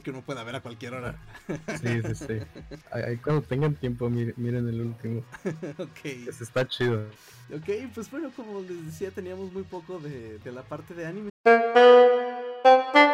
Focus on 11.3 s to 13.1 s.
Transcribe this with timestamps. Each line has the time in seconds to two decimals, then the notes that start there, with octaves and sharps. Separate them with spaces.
11.46 A#3
11.75 B3
12.65 C4
12.95 D4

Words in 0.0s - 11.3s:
que uno pueda ver a cualquier hora. Sí, sí, sí. Ahí cuando tengan tiempo, mir- miren el último. ok, Ese está chido. ok, pues bueno, como les decía, teníamos muy poco de, de la parte de anime,